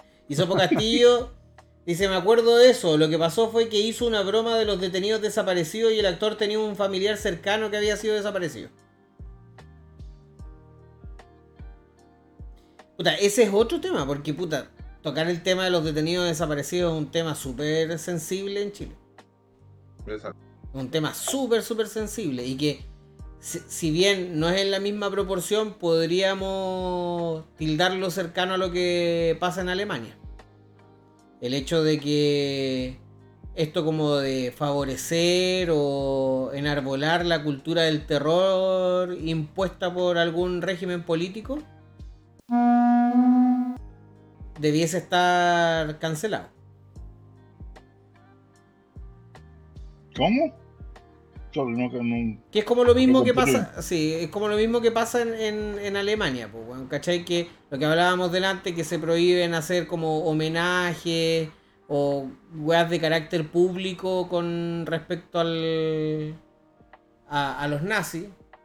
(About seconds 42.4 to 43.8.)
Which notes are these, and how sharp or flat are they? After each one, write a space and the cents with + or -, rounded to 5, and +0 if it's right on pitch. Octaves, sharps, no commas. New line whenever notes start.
B3 -45
B3 +30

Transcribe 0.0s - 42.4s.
Y Sopo Castillo dice, me acuerdo de eso. Lo que pasó fue que hizo una broma de los detenidos desaparecidos y el actor tenía un familiar cercano que había sido desaparecido. Puta, ese es otro tema, porque puta, tocar el tema de los detenidos desaparecidos es un tema súper sensible en Chile. Exacto. Un tema súper, súper sensible y que si, si bien no es en la misma proporción, podríamos tildarlo cercano a lo que pasa en Alemania. El hecho de que esto como de favorecer o enarbolar la cultura del terror impuesta por algún régimen político